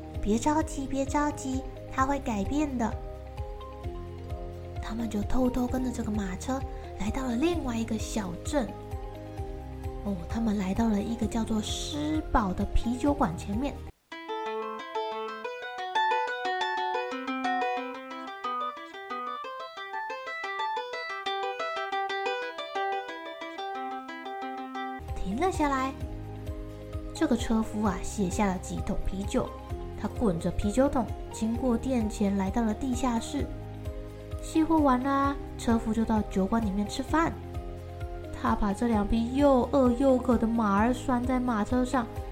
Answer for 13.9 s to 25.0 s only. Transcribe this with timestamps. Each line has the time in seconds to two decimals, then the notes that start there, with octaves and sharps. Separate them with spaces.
14.12 E4
14.29 A4
14.46 A3
14.62 C5
14.79 E4
14.95 A4
15.12 A3
15.28 C5
15.44 B4
15.62 F#5
15.78 F#4
15.95 A5
16.11 B4
16.27 F#5
16.45 F#4
16.61 A5
16.77 F#4
16.94 B4
17.11 C4
17.28 C4
17.44 F#4
17.61 B4
17.77 C4
17.94 C4
18.11 E4
18.27 G4
18.44 B3
18.60 D5
18.77 E4
18.94 G4
19.10 B3
19.27 D5
19.44 C5
19.60 E5
19.77 G4
19.93 A5
20.10 C5
20.27 E5
20.44 G4
20.59 A5
20.76 B4
20.93 E5
21.09 G4
21.26 G4
21.43 B4
21.59 E5
21.76 G4
21.92 G4
22.09 G4
22.26 B4
22.42 E4
22.58 D5
22.75 G4
22.92 B4
23.08 E4
23.26 D5
23.41 E4
23.58 G4
23.75 C4
23.91 C4
24.08 E4
24.25 G4
24.42 C4
24.57 C4
24.75 G4